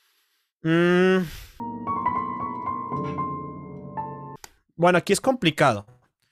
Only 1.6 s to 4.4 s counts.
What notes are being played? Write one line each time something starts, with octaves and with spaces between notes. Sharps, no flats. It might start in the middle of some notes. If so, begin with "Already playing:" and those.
Already playing: B1 A2 A#3 A#5
C#6
C6
B5
C6
C#6
C6
F#1 F2 D3 C6
C6
A5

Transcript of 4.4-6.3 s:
bueno, aquí es complicado.